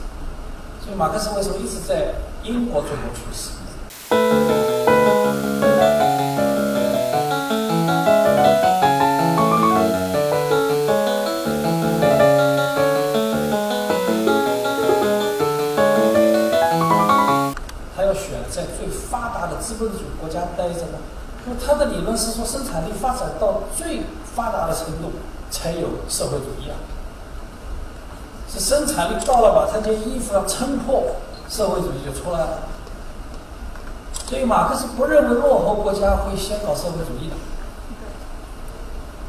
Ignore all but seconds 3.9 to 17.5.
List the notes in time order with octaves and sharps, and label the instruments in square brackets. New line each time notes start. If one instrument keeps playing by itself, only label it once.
[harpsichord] A3 [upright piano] B4
[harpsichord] D2
[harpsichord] B2 [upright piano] A4
[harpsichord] B2
[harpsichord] D2 [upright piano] B4
[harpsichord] G#3
C#2
C#2
[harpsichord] D2 [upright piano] C#5
[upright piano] F#5
[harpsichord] D4 [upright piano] E5
[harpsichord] C#3 [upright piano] F#5
[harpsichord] C#3
[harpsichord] C#2 [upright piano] D5
[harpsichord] C#2
[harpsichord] B2 [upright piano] D5
[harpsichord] B2 [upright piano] E5
[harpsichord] D3 [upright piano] F#5
[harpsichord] C#4
A3
E3
[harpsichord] C#4 [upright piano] F#5
[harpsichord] G#3 [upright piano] E5
[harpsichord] C#2 [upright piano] D5
[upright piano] F#5
[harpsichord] B3 [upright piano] E5
[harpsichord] F#3 [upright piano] F#5
[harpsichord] C#3 [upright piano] G#5
[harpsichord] C#3 [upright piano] A5
[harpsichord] E3
[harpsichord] A2 [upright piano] C#6
[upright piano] D6
[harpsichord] A2
[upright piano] C#6
F#5
[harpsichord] F#2 [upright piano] E5
[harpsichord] F#2
[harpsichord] D3 [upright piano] D5
[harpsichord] D3 [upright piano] B4
[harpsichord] C#4 [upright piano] A4
[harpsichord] D3
[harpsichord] G#3 [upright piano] C#5
[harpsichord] B3
E4
D2
E3
D2
[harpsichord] C#3 [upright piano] D5
[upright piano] E5
[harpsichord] C#3 [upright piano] D5
[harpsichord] C#4
C#4
[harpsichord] D3 [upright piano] C#5
[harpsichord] D3
A3
D2
G#3
B3
[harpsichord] F#3 [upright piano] B4
[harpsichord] A2 [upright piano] A4
[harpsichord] C#4 [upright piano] G#4
[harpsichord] B2
C#4
[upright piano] A4
[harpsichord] B2
[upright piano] G#4
[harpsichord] G#3 [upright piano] G#4
[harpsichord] D4
[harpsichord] D3 [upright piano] A4
[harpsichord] D3
[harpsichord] G#3 [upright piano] C#5
[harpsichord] A2
[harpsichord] A2 [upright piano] D5
[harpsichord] F#4
[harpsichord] B3 [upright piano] E5
[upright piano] G#5
[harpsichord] E3
[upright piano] C#6
[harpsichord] G#2 [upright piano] B5
[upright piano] D6
[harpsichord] C#4 [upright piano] C#6
[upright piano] B5
[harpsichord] C#3 [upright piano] C#6